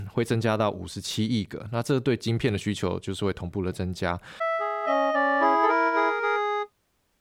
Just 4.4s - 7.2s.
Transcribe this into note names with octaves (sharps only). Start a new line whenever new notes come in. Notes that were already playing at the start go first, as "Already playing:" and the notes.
Already playing: E5
G#4
C#4 D#5
C#4 D5
E4 G#4
A4
E4 A#4
G#4
G#4